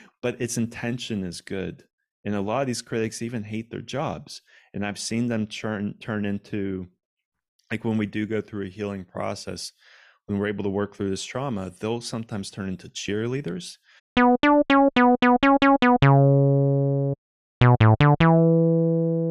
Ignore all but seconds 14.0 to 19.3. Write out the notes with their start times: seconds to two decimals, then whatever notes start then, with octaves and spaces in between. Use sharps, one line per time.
14.17 B3
14.43 D4
14.70 C#4
14.96 B3
15.22 B3
15.43 C#4
15.62 C#4
15.82 B3
16.02 C#3
17.61 B2
17.80 A2
18.00 D3
18.20 E3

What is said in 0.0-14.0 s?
but its intention is good and a lot of these critics even hate their jobs and i've seen them turn turn into like when we do go through a healing process when we're able to work through this trauma, they'll sometimes turn into cheerleaders.